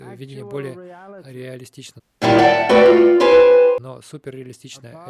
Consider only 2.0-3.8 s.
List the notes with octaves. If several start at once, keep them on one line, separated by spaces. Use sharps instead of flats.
A#2 D#3 G3 E4
D5 E5 F#5 G5 A5
A3 F#4 B4 D5 E5 G5
F4
G4 B4 C5 G#5